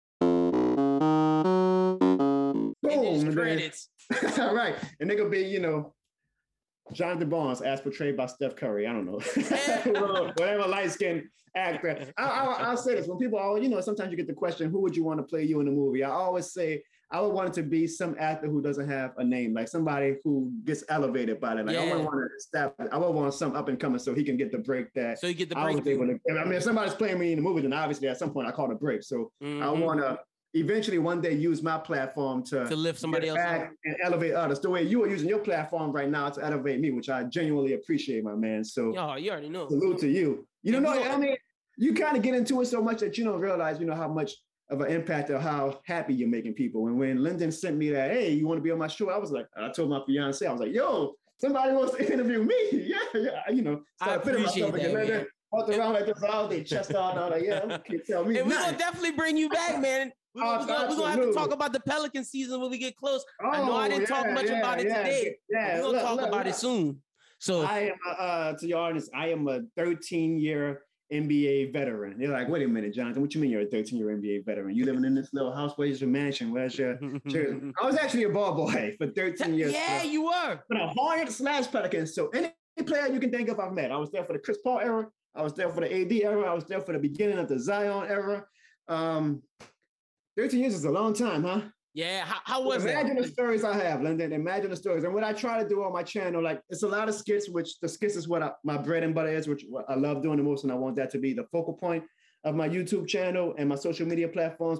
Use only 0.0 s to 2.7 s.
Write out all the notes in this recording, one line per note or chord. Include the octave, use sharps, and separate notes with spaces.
F2
B1
C#3
D#3
F#3
F#2
C#3
A1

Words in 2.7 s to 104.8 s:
Boom, And credits. it. all right. And they could be, you know, Jonathan Barnes, as portrayed by Steph Curry. I don't know, whatever light skinned actor. I, will say this: when people, all you know, sometimes you get the question, "Who would you want to play you in a movie?" I always say I would want it to be some actor who doesn't have a name, like somebody who gets elevated by it. Like yeah. I would want to step. I would want some up and coming so he can get the break that. So you get the break. I, was able to, I mean, if somebody's playing me in the movie, then obviously at some point I call it a break. So mm-hmm. I want to eventually one day use my platform to, to lift somebody else and elevate others the way you are using your platform right now to elevate me, which I genuinely appreciate, my man. So oh, you already know. Salute to you. You don't know, I mean, you kind of get into it so much that you don't realize, you know, how much of an impact of how happy you're making people. And when Lyndon sent me that, hey, you want to be on my show? I was like, I told my fiance, I was like, yo, somebody wants to interview me. Yeah, yeah. You know, I appreciate that, Walked around like this all day, chest out, all like, yeah, can't tell me. And we're gonna definitely bring you back, man. We're gonna, we're, gonna, have to talk about the Pelican season when we get close. Oh, I know I didn't yeah, talk much yeah, about it yeah, today. Yeah, we're gonna look, talk look, about look. it soon. So I am uh, to your honest, I am a 13 year NBA veteran. They're like, wait a minute, Jonathan, what you mean you're a 13 year NBA veteran? You living in this little house, where's your mansion? Where's your I was actually a ball boy for 13 years. Yeah, so. you were. But a Hornets slash Pelicans. So any player you can think of, I've met. I was there for the Chris Paul era. I was there for the AD era. I was there for the beginning of the Zion era. Um, 13 years is a long time, huh? Yeah. How, how was Imagine that? Imagine the stories I have, Lyndon. Imagine the stories. And what I try to do on my channel, like it's a lot of skits, which the skits is what I, my bread and butter is, which I love doing the most. And I want that to be the focal point of my YouTube channel and my social media platforms.